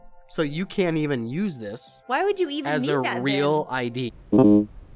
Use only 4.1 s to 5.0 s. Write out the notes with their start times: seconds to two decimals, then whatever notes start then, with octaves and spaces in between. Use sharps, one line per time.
4.32 G#2
4.38 C3
4.43 G#2